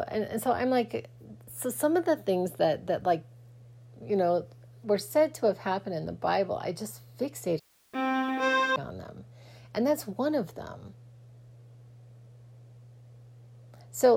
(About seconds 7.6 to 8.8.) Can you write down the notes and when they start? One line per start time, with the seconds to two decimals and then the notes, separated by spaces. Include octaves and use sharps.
7.94 C4
8.40 C5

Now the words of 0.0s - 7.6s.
and, and so I'm like so some of the things that that like you know were said to have happened in the Bible, I just fixate